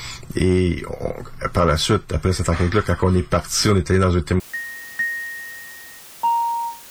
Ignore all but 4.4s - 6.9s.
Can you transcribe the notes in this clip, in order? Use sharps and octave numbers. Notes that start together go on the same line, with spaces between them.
A#6
A#6
A#5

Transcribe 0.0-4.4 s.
Et par la suite, après cette enquête-là, quand on est parti, on était allé dans un